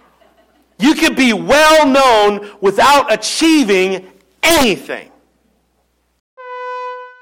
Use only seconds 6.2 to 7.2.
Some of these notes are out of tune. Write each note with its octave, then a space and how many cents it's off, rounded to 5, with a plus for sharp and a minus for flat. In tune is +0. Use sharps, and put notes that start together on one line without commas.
B4 +20